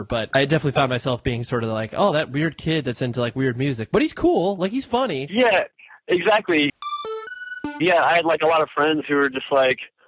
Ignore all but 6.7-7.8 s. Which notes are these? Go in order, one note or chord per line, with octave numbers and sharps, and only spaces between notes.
D6
A4
F#6
D4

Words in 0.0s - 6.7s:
But I definitely found myself being sort of like, oh, that weird kid that's into like weird music, but he's cool, like he's funny. Yeah, exactly.